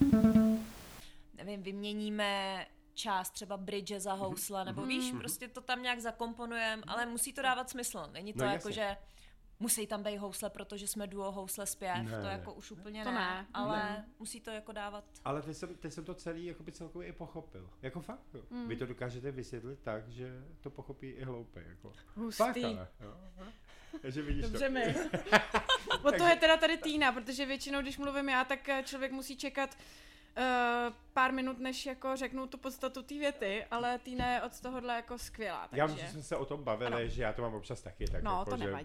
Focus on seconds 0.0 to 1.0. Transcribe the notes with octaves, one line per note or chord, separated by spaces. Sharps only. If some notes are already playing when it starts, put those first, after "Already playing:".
C#4
A3
A3
A3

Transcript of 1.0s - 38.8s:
nevím, vyměníme část třeba bridge za housle, nebo Mhm. víš, prostě to tam nějak zakomponujeme, ale musí to dávat smysl. Není to No, jako, jasně. že musí tam být housle, protože jsme duo housle zpěv, Ne, to ne. jako už úplně To ne, ne. ale musí to jako dávat Ale teď jsem, teď jsem to celý jakoby celkově i pochopil. Jako fakt, jo. Mm. Vy to dokážete vysvětlit tak, že to pochopí i hloupé, jako. Hustý. Fakt, ale, jo. Takže vidíš Dobře to. mi. Od toho je teda tady Týna, protože většinou, když mluvím já, tak člověk musí čekat pár minut, než jako řeknu tu podstatu té věty, ale Týna je od tohohle jako skvělá. Takže... Já myslím, že jsme se o tom bavili, Ano. že já to mám občas taky, tak No, jako, to že nevadí.